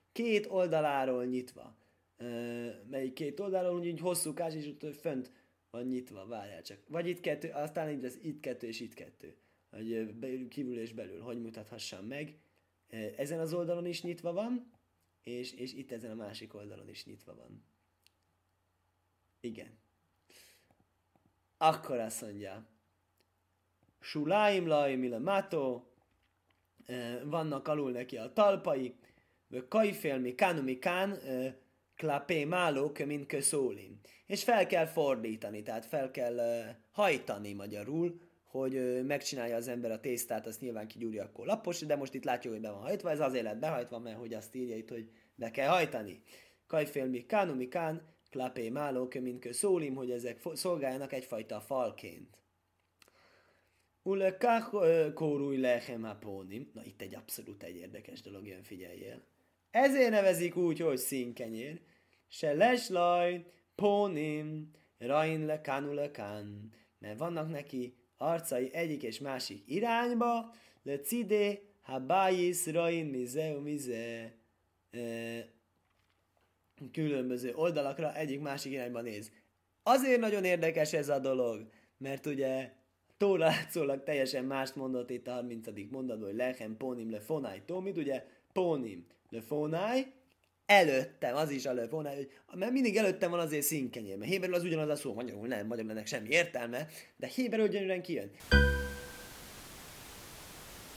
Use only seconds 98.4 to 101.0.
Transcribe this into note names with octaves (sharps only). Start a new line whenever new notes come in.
C#2 B4 G6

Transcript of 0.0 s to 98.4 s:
Két oldaláról nyitva. Ö, melyik két oldalról, úgy, úgy hosszú kás, és ott fönt van nyitva, várjál csak. Vagy itt kettő, aztán így lesz itt kettő és itt kettő. Hogy kívül és belül, hogy mutathassam meg. Ezen az oldalon is nyitva van, és, és itt ezen a másik oldalon is nyitva van. Igen. Akkor azt mondja, Suláim laim mato, vannak alul neki a talpai, kajfél mi kánu mi kán, klapé málók, mint köszólim. És fel kell fordítani, tehát fel kell hajtani magyarul, hogy megcsinálja az ember a tésztát, azt nyilván kigyúrja, akkor lapos, de most itt látjuk, hogy be van hajtva, ez azért lett behajtva, mert hogy azt írja itt, hogy be kell hajtani. Kajfél mi kánu mi kán, klapé málók, mint köszólim, hogy ezek szolgáljanak egyfajta falként. Ulekach kórúj lechem apónim. Na itt egy abszolút egy érdekes dolog jön, figyeljél. Ezért nevezik úgy, hogy színkenyér. Se leslaj, pónim, rain le kanu le kan. Mert vannak neki arcai egyik és másik irányba, le cidé, ha bájis, rain, mize, mize. Különböző oldalakra egyik másik irányba néz. Azért nagyon érdekes ez a dolog, mert ugye Tóra látszólag teljesen mást mondott itt a 30. mondatban, hogy lechem pónim le fonai tomid, ugye pónim le fonai, előttem, az is a fonai, hogy, mert mindig előttem van azért színkenyér, mert héberül az ugyanaz a szó, magyarul nem, magyarul ennek semmi értelme, de héberül gyönyörűen kijön.